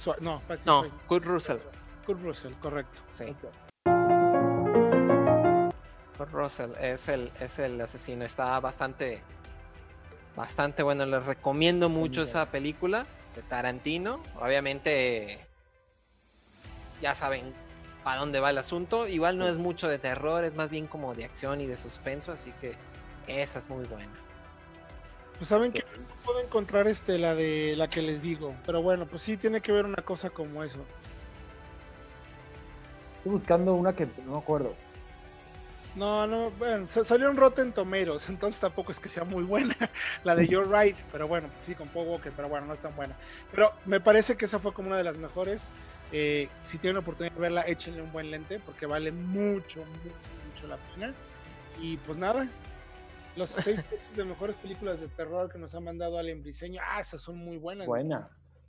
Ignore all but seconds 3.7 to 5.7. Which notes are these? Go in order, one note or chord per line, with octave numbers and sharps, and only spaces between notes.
A#1 F4 F5
A#1
F4 F5
F3
C#4 C#5
A#2
A#1
G#4
A#1 A#3 A#4
F3 C4 C5
A#2 C#4 C#5
A#1 D#4 D#5
A#1 F4 F5